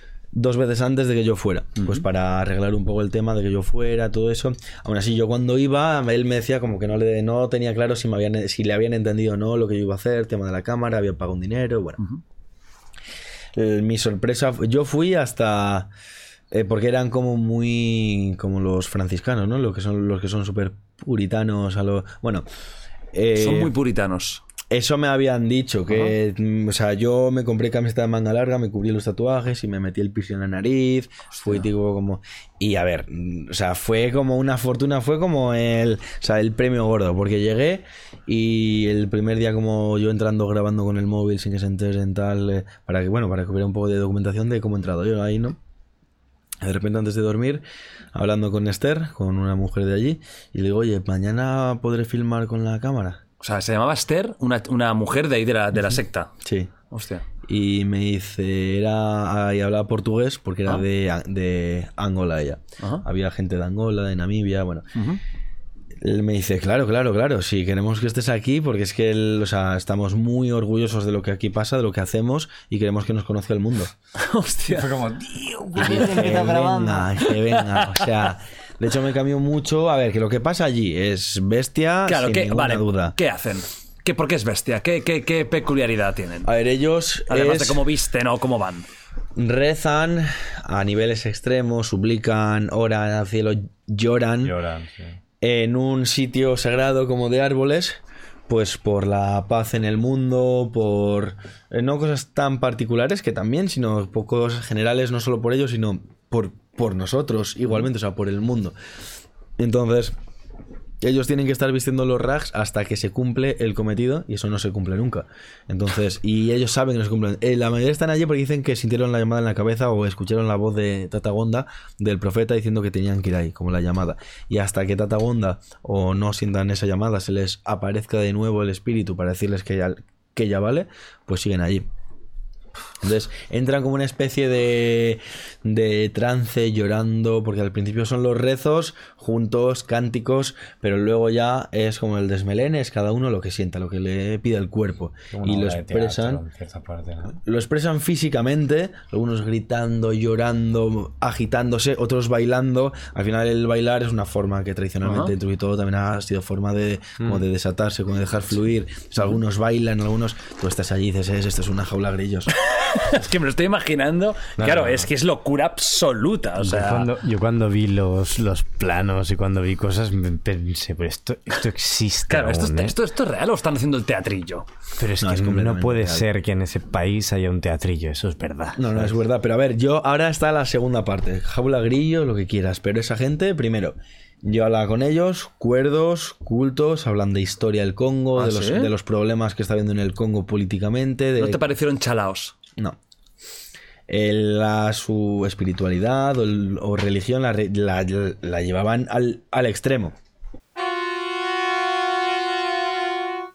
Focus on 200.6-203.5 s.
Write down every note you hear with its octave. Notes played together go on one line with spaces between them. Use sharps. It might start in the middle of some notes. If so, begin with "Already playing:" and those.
F4 F#4